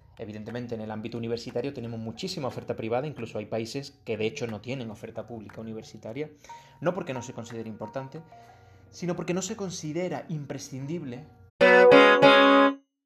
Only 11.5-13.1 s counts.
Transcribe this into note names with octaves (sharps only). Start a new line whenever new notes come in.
F#3 B3
G#3 C#4
G#3 C#4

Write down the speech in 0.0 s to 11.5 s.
Evidentemente en el ámbito universitario tenemos muchísima oferta privada, incluso hay países que de hecho no tienen oferta pública universitaria, no porque no se considere importante, sino porque no se considera imprescindible